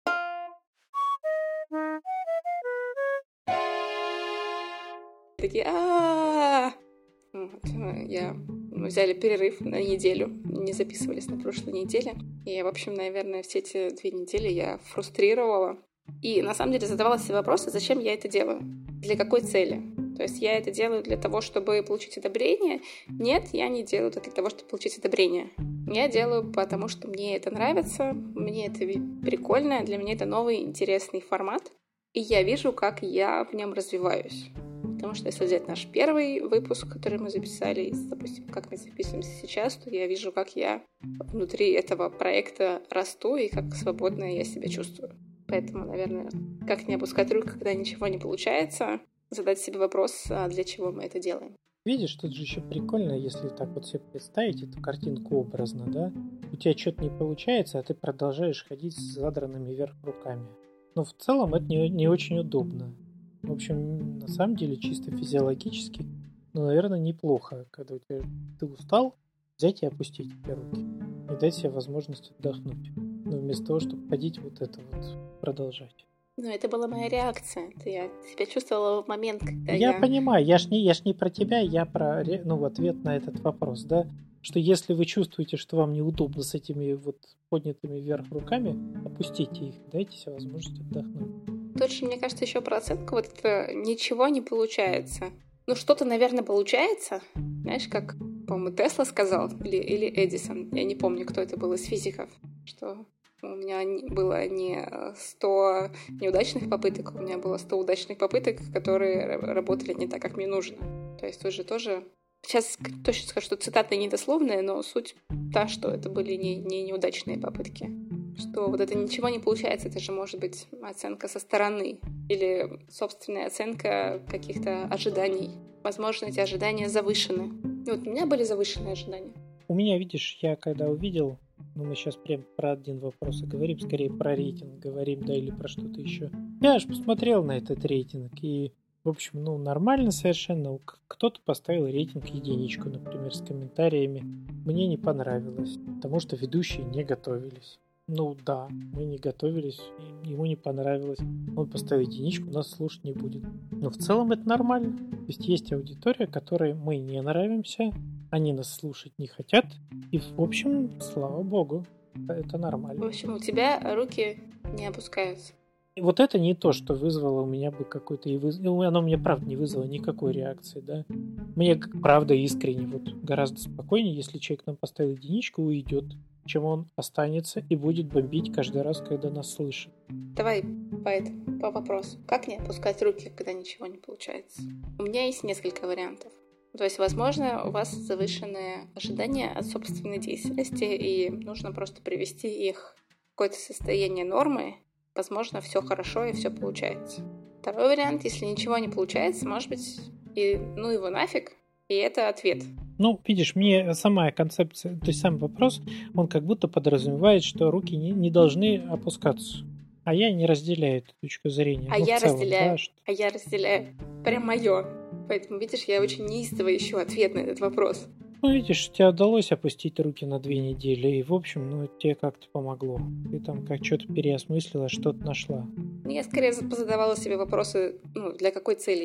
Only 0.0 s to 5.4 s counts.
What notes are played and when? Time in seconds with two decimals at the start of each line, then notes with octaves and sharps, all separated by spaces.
0.07 F4
0.94 C#6
1.24 D#5
1.71 D#4
2.06 F#5
2.26 E5
2.45 F5
2.63 B4
2.95 C#5
3.48 F4 G#4 D5 E5 F#5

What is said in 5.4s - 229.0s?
такие а вот. Я мы взяли перерыв на неделю, не записывались на прошлой неделе. И, в общем, наверное, все эти две недели я фрустрировала. И на самом деле задавала себе вопросы, зачем я это делаю, для какой цели. То есть я это делаю для того, чтобы получить одобрение? Нет, я не делаю это для того, чтобы получить одобрение. Я делаю, потому что мне это нравится, мне это прикольно, для меня это новый интересный формат, и я вижу, как я в нем развиваюсь. Потому что если взять наш первый выпуск, который мы записали, допустим, как мы записываемся сейчас, то я вижу, как я внутри этого проекта расту и как свободно я себя чувствую. Поэтому, наверное, как не опускать руки, когда ничего не получается, задать себе вопрос, а для чего мы это делаем. Видишь, тут же еще прикольно, если так вот себе представить эту картинку образно, да? У тебя что-то не получается, а ты продолжаешь ходить с задранными вверх руками. Но в целом это не, не очень удобно. В общем, на самом деле, чисто физиологически, ну, наверное, неплохо, когда у тебя ты устал, взять и опустить эти руки и дать себе возможность отдохнуть. Но вместо того, чтобы ходить вот это вот продолжать. Ну, это была моя реакция. Это я себя чувствовала в момент, когда я... Я понимаю, я ж, не, я ж не про тебя, я про ну, ответ на этот вопрос, да? Что если вы чувствуете, что вам неудобно с этими вот поднятыми вверх руками, опустите их, дайте себе возможность отдохнуть. Точно, мне кажется, еще про оценку вот это ничего не получается. Ну, что-то, наверное, получается. Знаешь, как, по-моему, Тесла сказал, или, или Эдисон, я не помню, кто это был из физиков, что у меня было не 100 неудачных попыток, у меня было 100 удачных попыток, которые работали не так, как мне нужно. То есть уже тоже... Сейчас точно скажу, что цитата недословная, но суть та, что это были не, не неудачные попытки. Что вот это ничего не получается, это же может быть оценка со стороны или собственная оценка каких-то ожиданий. Возможно, эти ожидания завышены. И вот у меня были завышенные ожидания. У меня, видишь, я когда увидел ну, мы сейчас прям про один вопрос и говорим, скорее про рейтинг говорим, да, или про что-то еще. Я аж посмотрел на этот рейтинг, и, в общем, ну, нормально совершенно. Кто-то поставил рейтинг единичку, например, с комментариями. Мне не понравилось, потому что ведущие не готовились. Ну да, мы не готовились, ему не понравилось. Он поставил единичку, нас слушать не будет. Но в целом это нормально. То есть есть аудитория, которой мы не нравимся, они нас слушать не хотят. И, в общем, слава богу, это нормально. В общем, у тебя руки не опускаются. И вот это не то, что вызвало у меня бы какой-то... И выз... Оно мне, правда, не вызвало никакой реакции, да. Мне, правда, искренне вот гораздо спокойнее, если человек нам поставит единичку уйдет, чем он останется и будет бомбить каждый раз, когда нас слышит. Давай по, этому, по вопросу. Как не опускать руки, когда ничего не получается? У меня есть несколько вариантов. То есть, возможно, у вас завышенные ожидания от собственной деятельности, и нужно просто привести их в какое-то состояние нормы. Возможно, все хорошо и все получается. Второй вариант, если ничего не получается, может быть, и ну его нафиг, и это ответ. Ну, видишь, мне сама концепция, то есть сам вопрос, он как будто подразумевает, что руки не, не должны опускаться. А я не разделяю эту точку зрения. А ну, я целом, разделяю. Да, что... А я разделяю. Прям мое. Поэтому, видишь, я очень неистово ищу ответ на этот вопрос. Ну, видишь, тебе удалось опустить руки на две недели, и, в общем, ну, тебе как-то помогло. Ты там как что-то переосмыслила, что-то нашла. Ну, я скорее задавала себе вопросы, ну, для какой цели